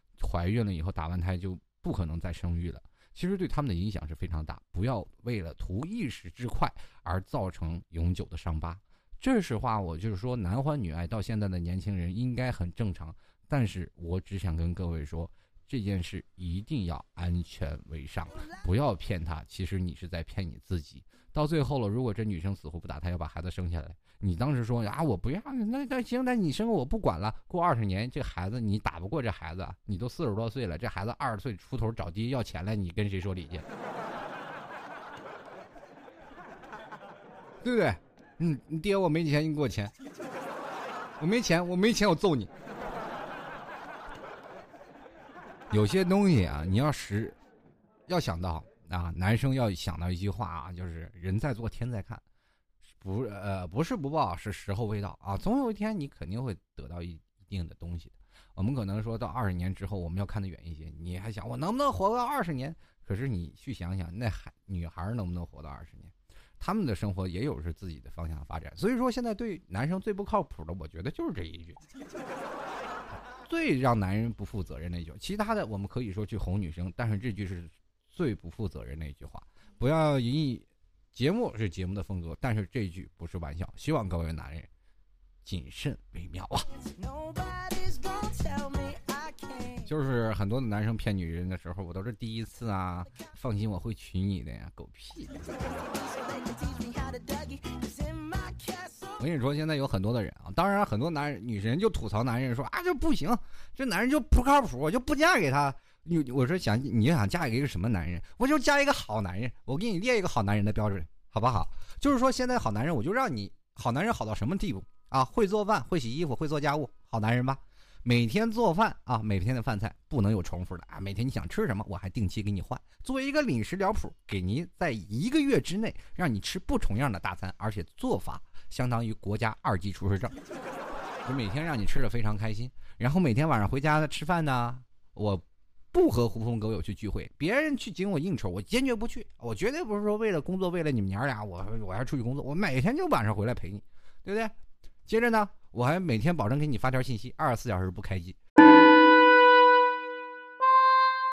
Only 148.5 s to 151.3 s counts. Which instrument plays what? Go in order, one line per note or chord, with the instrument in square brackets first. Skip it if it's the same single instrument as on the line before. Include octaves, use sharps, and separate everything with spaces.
[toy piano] D#4 [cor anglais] B4
[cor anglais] C5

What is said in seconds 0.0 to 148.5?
怀孕了以后打完胎就不可能再生育了，其实对他们的影响是非常大。不要为了图一时之快而造成永久的伤疤。这实话，我就是说，男欢女爱到现在的年轻人应该很正常。但是我只想跟各位说。这件事一定要安全为上，不要骗他。其实你是在骗你自己。到最后了，如果这女生死活不打她，要把孩子生下来，你当时说啊，我不要，那那行，那你生我不管了。过二十年，这孩子你打不过这孩子，你都四十多岁了，这孩子二十岁出头找爹要钱来，你跟谁说理去？对不对？嗯，你爹我没钱，你给我钱。我没钱，我没钱，我揍你。有些东西啊，你要实要想到啊，男生要想到一句话啊，就是人在做天在看，不呃不是不报，是时候未到啊，总有一天你肯定会得到一一定的东西的。我们可能说到二十年之后，我们要看得远一些，你还想我能不能活到二十年？可是你去想想，那孩女孩能不能活到二十年？他们的生活也有是自己的方向发展。所以说，现在对男生最不靠谱的，我觉得就是这一句。最让男人不负责任的一句，其他的我们可以说去哄女生，但是这句是最不负责任的一句话。不要以节目是节目的风格，但是这句不是玩笑，希望各位男人谨慎为妙啊。就是很多的男生骗女人的时候，我都是第一次啊，放心，我会娶你的呀，狗屁！我跟你说，现在有很多的人啊，当然很多男、女人就吐槽男人说啊，这不行，这男人就不靠谱，我就不嫁给他。你我说想你想嫁给一个什么男人？我就嫁一个好男人。我给你列一个好男人的标准，好不好？就是说现在好男人，我就让你好男人好到什么地步啊？会做饭，会洗衣服，会做家务，好男人吧？每天做饭啊，每天的饭菜不能有重复的啊。每天你想吃什么，我还定期给你换，作为一个饮食疗谱，给您在一个月之内让你吃不重样的大餐，而且做法相当于国家二级厨师证，就每天让你吃的非常开心。然后每天晚上回家吃饭呢，我。不和狐朋狗友去聚会，别人去请我应酬，我坚决不去。我绝对不是说为了工作，为了你们娘俩，我我要出去工作。我每天就晚上回来陪你，对不对？接着呢，我还每天保证给你发条信息，二十四小时不开机。